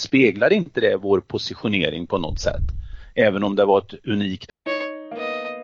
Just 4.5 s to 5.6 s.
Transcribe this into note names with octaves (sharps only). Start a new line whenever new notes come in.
D#4 C#5
A#3
B3 D#5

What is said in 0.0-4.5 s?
Speglar inte det vår positionering på något sätt? Även om det var ett unikt